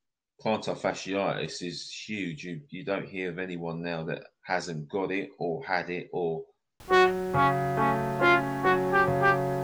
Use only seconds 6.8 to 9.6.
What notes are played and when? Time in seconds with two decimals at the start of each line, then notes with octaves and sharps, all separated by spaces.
6.91 F#3 F#4
7.34 C#3 C#4
7.77 A3 C#4
8.21 C#4 F4
8.64 F#3 F#4
8.93 G4
9.07 C#3
9.22 G4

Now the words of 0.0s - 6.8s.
plantar fasciitis is huge. You you don't hear of anyone now that hasn't got it or had it or